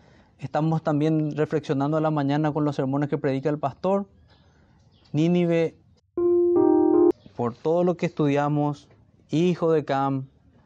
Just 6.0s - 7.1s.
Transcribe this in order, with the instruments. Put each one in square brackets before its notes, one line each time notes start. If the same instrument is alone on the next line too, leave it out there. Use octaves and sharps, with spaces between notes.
[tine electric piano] F4
D#4 G4
F4 G#4